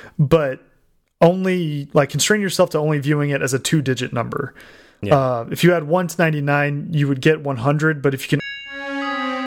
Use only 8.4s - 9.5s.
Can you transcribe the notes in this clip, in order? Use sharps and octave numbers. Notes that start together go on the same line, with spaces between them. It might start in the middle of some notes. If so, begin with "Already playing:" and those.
Already playing: G#6 C#7 F7
C#4
C4 D#6 G#6 B6